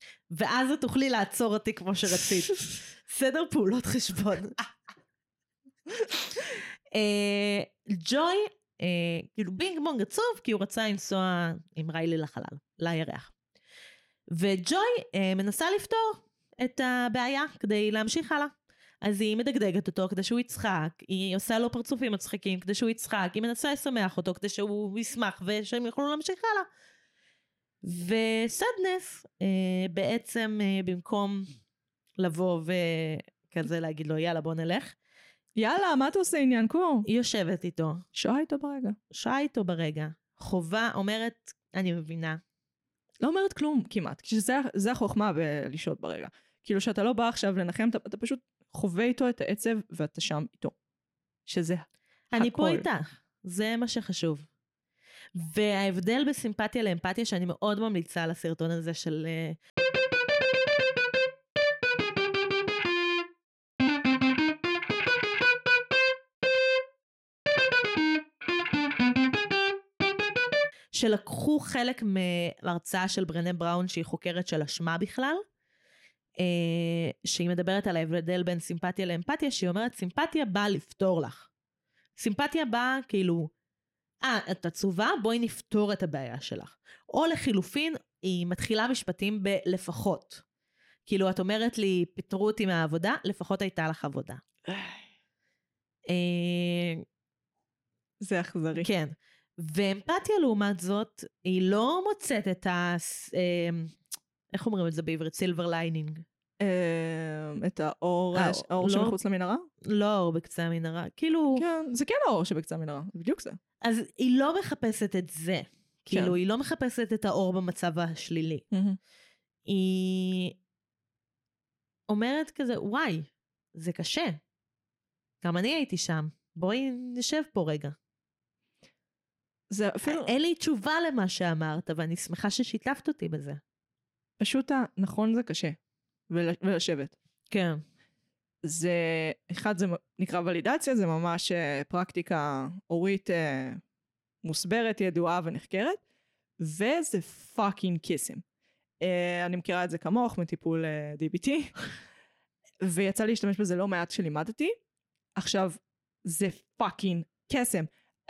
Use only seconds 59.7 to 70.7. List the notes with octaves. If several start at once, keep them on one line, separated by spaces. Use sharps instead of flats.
C5
C5
B4
D5
C5
C5
D5
C5
B4
C5
D5
B4
G#4
G4
G4
G4
G#4
F4
C4
D4
C4
C4
D#4
F4
G#4
B4
G#4
B4
B4
C5
C5
D5
C5
B4
G#4
D#4
F4
D4
B3
C4
G#4
G4
G4
G#4
B4
D5